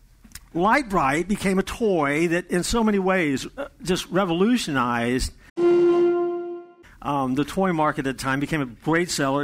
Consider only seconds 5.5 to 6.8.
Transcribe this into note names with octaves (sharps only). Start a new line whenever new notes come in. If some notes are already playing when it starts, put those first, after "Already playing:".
F4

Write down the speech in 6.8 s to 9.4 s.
um, the toy market at the time, became a great seller.